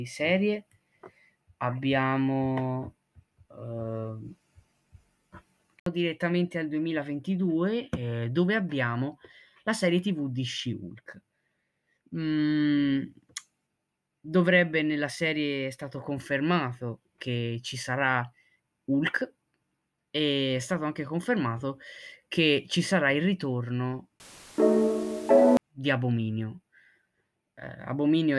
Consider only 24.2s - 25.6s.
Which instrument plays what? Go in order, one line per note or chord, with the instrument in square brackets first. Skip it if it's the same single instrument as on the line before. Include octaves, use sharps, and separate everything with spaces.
[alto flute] A3 [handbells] D#4 F#4 A4 D#5
[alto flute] B3 [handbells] E4 G#4 C#5 E5 A5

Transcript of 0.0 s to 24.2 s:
serie. Abbiamo eh, direttamente al 2022, eh, dove abbiamo la serie TV di She-Hulk. Mm, dovrebbe nella serie è stato confermato che ci sarà Hulk e è stato anche confermato che ci sarà il ritorno